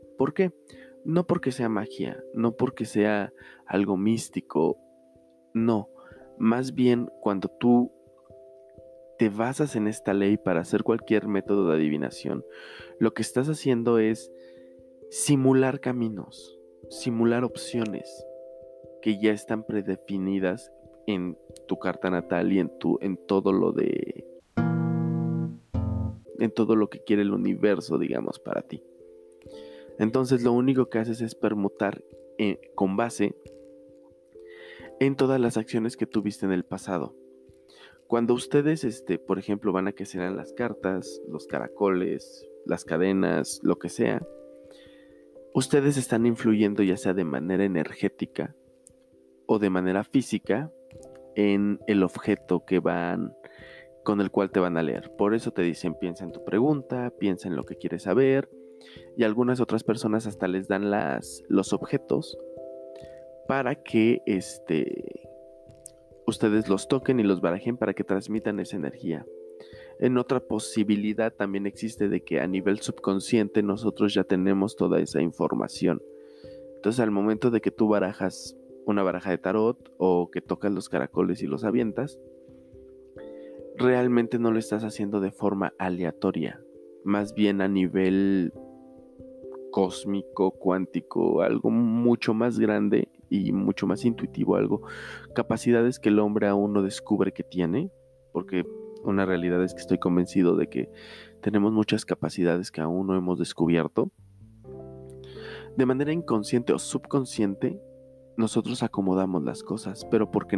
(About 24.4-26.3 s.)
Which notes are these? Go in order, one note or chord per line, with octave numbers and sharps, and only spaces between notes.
A#2 E3 A#3
F2 A2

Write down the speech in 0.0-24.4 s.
¿Por qué? No porque sea magia, no porque sea algo místico, no. Más bien cuando tú te basas en esta ley para hacer cualquier método de adivinación, lo que estás haciendo es simular caminos, simular opciones que ya están predefinidas en tu carta natal y en tu en todo lo de